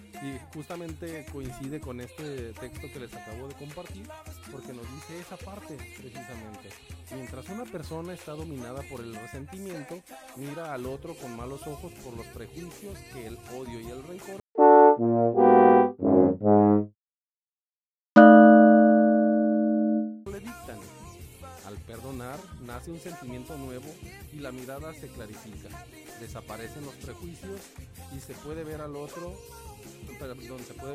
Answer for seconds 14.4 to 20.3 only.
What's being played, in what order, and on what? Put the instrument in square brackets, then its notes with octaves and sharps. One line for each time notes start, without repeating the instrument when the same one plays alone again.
[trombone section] D4 F#4 A4
A#2
G#2 A#3 B3 F#4 G4
G#1 F#2
G#2
[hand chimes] A3 D#4 D5 F5 F#6